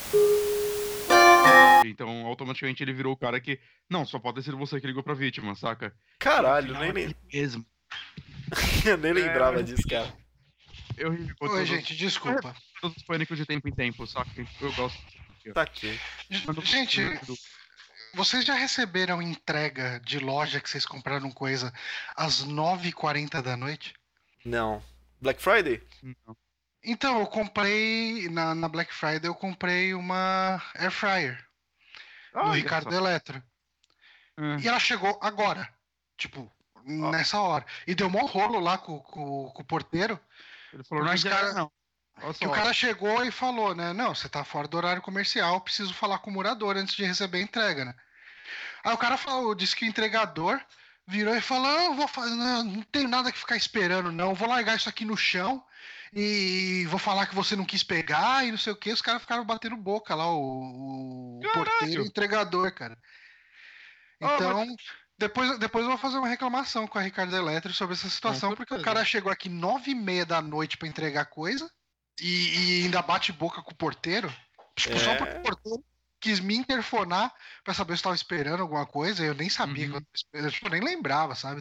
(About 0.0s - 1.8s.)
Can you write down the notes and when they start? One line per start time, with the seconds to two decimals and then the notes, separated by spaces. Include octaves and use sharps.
0.13 G#4
1.10 F4 D5 G5
1.44 C4 G#5 A5 D6 A#6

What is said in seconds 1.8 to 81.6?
Então, automaticamente ele virou o cara que. Não, só pode ter sido você que ligou pra vítima, saca? Caralho, nem, final, nem, é mesmo. eu nem lembrava mas- disso, cara. Eu ri Oi, todos, gente, desculpa. todos os pânicos de tempo em tempo, saca? Eu gosto. Tá aqui. Gente, vocês já receberam entrega de loja que vocês compraram coisa às 9h40 da noite? Não. Black Friday? Não. Então, eu comprei, na, na Black Friday, eu comprei uma Air Fryer no Olha Ricardo só. Eletro. É. E ela chegou agora. Tipo, nessa hora. E deu mó rolo lá com, com- com o porteiro. Ele falou, não cara- não. Olha Que só. o cara chegou e falou, né? Não, você tá fora do horário comercial, preciso falar com o morador antes de receber a entrega, né? Aí o cara falou, disse que o entregador virou e falou: ah, eu vou fazer, não, não tenho nada que ficar esperando, não. Vou largar isso aqui no chão e vou falar que você não quis pegar e não sei o que. Os caras ficaram batendo boca lá, o, o porteiro e o entregador, cara. Então, oh, mas... depois, depois eu vou fazer uma reclamação com a Ricardo Eletro sobre essa situação, porque o cara chegou aqui nove e meia da noite para entregar coisa e, e, ainda bate boca com o porteiro. Tipo, é... só porque o porteiro quis me interfonar para saber se estava esperando alguma coisa, eu nem sabia, uhum. eu, eu tipo, nem lembrava, sabe?